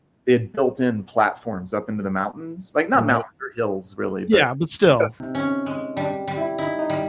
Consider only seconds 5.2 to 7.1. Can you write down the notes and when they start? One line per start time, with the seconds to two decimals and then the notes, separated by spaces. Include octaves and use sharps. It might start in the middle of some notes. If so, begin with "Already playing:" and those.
Already playing: C3 D#4
5.35 C#4
5.66 G#3
5.96 G3 D4
6.28 G3
6.38 E4
6.58 D#4 E4
6.79 D#4
6.90 G3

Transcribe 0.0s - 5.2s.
They had built in platforms up into the mountains, like not Right. mountains or hills, really. but- Yeah, but still.